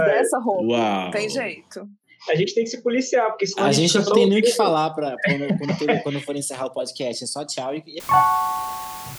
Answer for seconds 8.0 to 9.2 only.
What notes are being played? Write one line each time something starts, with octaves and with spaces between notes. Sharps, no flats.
F#5 A5 C#6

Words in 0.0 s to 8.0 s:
Ah, dessa roupa, Uau. tem jeito. A gente tem que se policiar, porque senão A gente fica não tem nem o que falar pra, quando, quando, for- quando for encerrar o podcast. É só tchau e, e